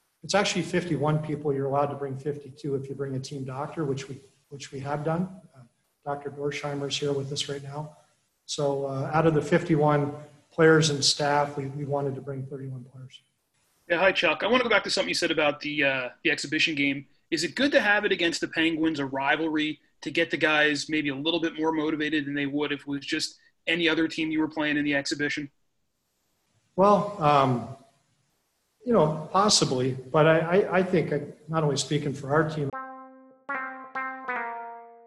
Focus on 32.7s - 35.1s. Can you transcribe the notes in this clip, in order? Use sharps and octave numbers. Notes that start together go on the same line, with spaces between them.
C4
C#4
C4
C4
B3
A#3